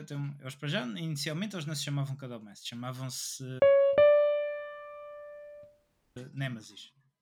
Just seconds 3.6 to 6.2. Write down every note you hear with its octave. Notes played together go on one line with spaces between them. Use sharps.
C#5
D5